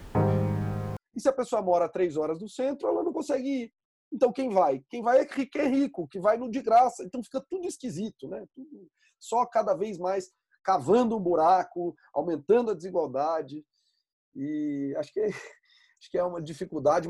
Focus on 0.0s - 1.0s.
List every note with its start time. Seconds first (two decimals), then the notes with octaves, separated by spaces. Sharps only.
0.15 G#2 D#3 G3